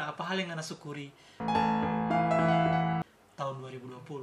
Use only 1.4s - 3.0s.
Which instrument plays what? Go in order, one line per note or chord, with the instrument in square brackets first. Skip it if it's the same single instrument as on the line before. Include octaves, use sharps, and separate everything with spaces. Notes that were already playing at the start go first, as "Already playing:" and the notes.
Already playing: [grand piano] A1
G#5
A1 A5
A1
E3 F5
E5
E3
F#5
F5
E3
F#5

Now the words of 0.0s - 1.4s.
Apa hal yang Ngana syukuri